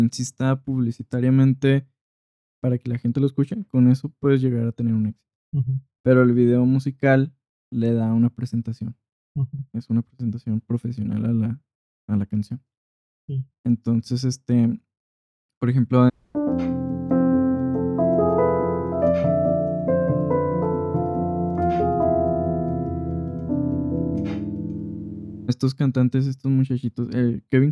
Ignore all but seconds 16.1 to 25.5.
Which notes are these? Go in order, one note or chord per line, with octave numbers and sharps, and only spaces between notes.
D4
F2 C4
C3
F2
F3 C4
F2
C3
F2 A4
F3 E4
F4
F2 G#4
A4
C3 B4
F2
F3
E5
F2 D5
D3 E5
F2 D5
F3
F2 C5
D3 C5
F2 B4
F3
A4
F2
D3 F4
F2
F3
E2 F4
C3 G#4
E2 E4
E3
E2
C3
E2
E3
E2
C3 D4
E2
E3
G#2
E3
E3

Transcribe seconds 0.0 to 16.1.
insista publicitariamente para que la gente lo escuche, con eso puedes llegar a tener un éxito. Pero el video musical le da una presentación. Es una presentación profesional a la, a la canción. Sí. Entonces, este, por ejemplo, a